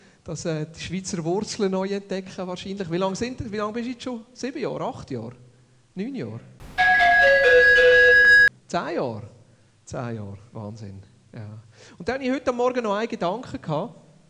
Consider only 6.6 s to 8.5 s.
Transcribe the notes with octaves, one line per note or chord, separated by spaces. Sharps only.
F#5 G#6
F5 B6
G#6
C#5
B6
B4 G#6
G#6
B4 F#7
G#6
G#6
G#6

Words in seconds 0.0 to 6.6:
dass äh, die Schweizer Wurzeln neu entdecken wahrscheinlich. Wie lange, sind, wie lange bist du jetzt schon? Sieben Jahre? Acht Jahre? Neun Jahre?